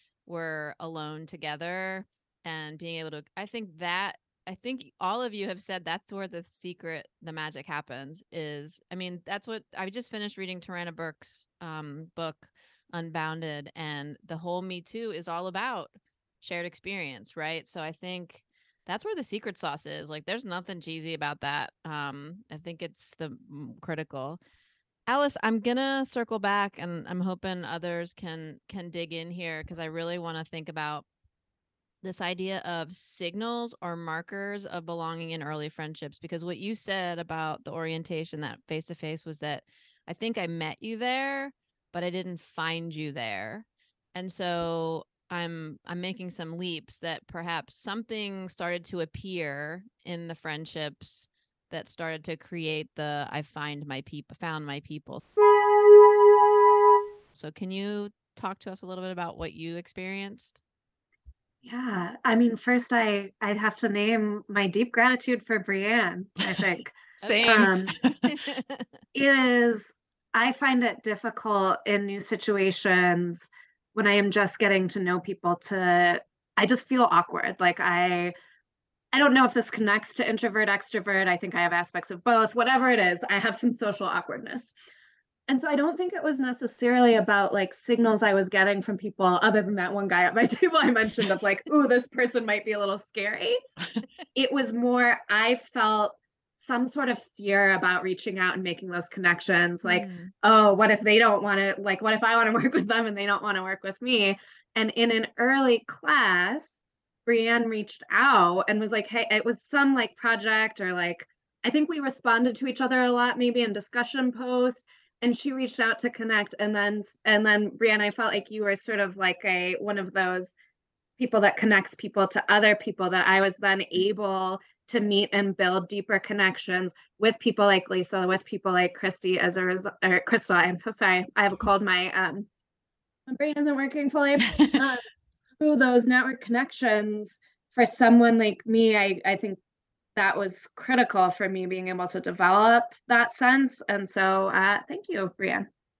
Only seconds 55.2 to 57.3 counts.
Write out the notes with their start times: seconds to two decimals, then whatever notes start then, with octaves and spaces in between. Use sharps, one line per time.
55.37 G#4 B5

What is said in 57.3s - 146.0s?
So can you talk to us a little bit about what you experienced? Yeah, I mean, first I I'd have to name my deep gratitude for Brianne. I think same. Um, it is. I find it difficult in new situations when I am just getting to know people to I just feel awkward. Like I I don't know if this connects to introvert extrovert. I think I have aspects of both. Whatever it is, I have some social awkwardness. And so I don't think it was necessarily about like signals I was getting from people other than that one guy at my table I mentioned of like, "Ooh, this person might be a little scary." it was more I felt some sort of fear about reaching out and making those connections like mm. oh what if they don't want to like what if i want to work with them and they don't want to work with me and in an early class, Brianne reached out and was like, hey, it was some like project or like, I think we responded to each other a lot, maybe in discussion post. and she reached out to connect and then and then Brianne, I felt like you were sort of like a one of those people that connects people to other people that I was then able to meet and build deeper connections with people like Lisa, with people like Christy as a result or Crystal. I'm so sorry. I have a cold. My um my brain isn't working fully. um, through those network connections for someone like me, I I think that was critical for me being able to develop that sense. And so uh thank you, Brianne.